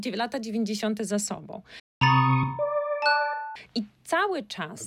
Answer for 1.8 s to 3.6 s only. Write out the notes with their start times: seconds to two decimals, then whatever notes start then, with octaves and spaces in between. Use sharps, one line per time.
2.01 C3 A#5 B5 C#6 D#6 A6
2.59 D5
3.02 A5 F#6